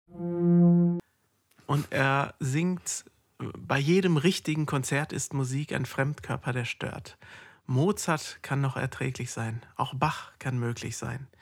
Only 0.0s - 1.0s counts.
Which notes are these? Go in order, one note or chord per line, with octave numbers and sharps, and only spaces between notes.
F3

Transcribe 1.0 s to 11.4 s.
Und er singt, bei jedem richtigen Konzert ist Musik ein Fremdkörper, der stört. Mozart kann noch erträglich sein, auch Bach kann möglich sein.